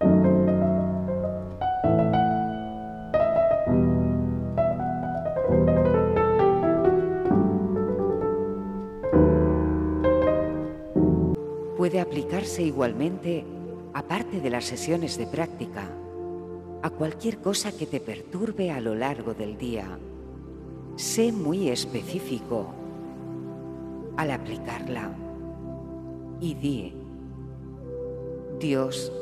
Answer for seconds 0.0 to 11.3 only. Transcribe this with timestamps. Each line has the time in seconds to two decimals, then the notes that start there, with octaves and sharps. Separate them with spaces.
0.01 F#2 D#3 F#3 A3 D#5
0.24 C5
0.47 D#5
0.61 E5
0.78 D#5
1.08 C5
1.23 D#5
1.61 F#5
1.84 A2 E3 A3 E5
1.99 E5
2.13 F#5
3.14 D#5
3.20 E5
3.36 E5
3.51 D#5
3.67 E2 B2 G3
4.58 E5
4.71 E5
4.80 F#5
5.03 F#5
5.15 E5
5.25 D#5
5.36 C5
5.44 B4
5.48 E2 B2 G3 C5
5.68 D#5
5.76 C5
5.85 B4
5.94 A4
6.16 A4
6.39 G4
6.63 E4
6.77 G4
6.85 F#4
7.25 F#4
7.31 G2 F#3 A3 G4
7.76 A4
7.88 B4
7.99 G4
8.10 A4
8.21 A4
9.03 C5
9.13 D#2 D#3 F#3 A3 B4
10.04 C5
10.22 C5
10.27 D#5
10.95 E2 C3 D#3 F#3 A3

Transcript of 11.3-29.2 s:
puede aplicarse igualmente, aparte de las sesiones de práctica, a cualquier cosa que te perturbe a lo largo del día. Sé muy específico al aplicarla y di, Dios